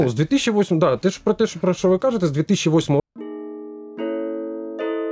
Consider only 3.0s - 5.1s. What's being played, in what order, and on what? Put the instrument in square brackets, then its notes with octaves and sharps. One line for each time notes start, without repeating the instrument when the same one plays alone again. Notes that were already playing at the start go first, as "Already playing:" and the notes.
[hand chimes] A#3 D#4 G#4
A#3 C#4 E4 A4 C#5
E4 A4 C5 D#5